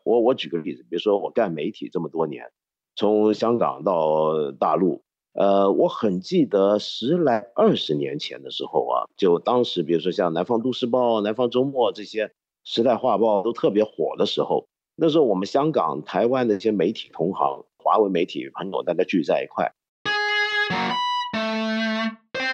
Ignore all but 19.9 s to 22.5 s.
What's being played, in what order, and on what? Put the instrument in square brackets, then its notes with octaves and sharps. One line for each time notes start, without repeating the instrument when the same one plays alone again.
[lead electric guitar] G#4
F#3 A#3
B5
A3
C5 G5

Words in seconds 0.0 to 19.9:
我我举个例子，比如说我干媒体这么多年，从香港到大陆，呃，我很记得十来二十年前的时候啊，就当时比如说像《南方都市报》《南方周末》这些时代画报都特别火的时候，那时候我们香港、台湾的一些媒体同行、华为媒体朋友大家聚在一块。